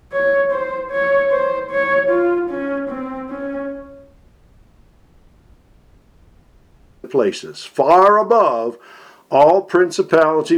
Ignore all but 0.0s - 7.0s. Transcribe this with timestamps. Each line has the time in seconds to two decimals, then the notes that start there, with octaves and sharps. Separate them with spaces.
0.12 C#5
0.52 C5
0.91 C#5
1.31 C5
1.71 C#5
2.11 F4
2.50 C#4
2.90 C4
3.30 C#4